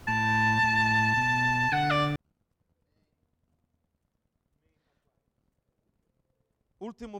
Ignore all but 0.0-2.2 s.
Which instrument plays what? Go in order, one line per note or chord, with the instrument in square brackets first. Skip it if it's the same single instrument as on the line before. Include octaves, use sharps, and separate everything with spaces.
[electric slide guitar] A2 [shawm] A5
[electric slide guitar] A2
B2
[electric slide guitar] D3 [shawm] F#5
[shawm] D5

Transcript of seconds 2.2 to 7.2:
Último